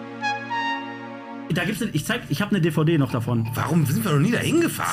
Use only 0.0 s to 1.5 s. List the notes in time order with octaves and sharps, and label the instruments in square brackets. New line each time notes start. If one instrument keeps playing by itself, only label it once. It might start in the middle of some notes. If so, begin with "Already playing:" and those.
Already playing: [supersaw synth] A#2 A#3 C#4
[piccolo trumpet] G#5
A#5